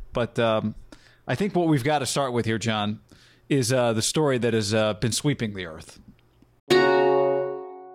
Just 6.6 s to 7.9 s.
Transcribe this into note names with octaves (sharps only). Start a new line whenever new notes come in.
C#3 F#4 A#5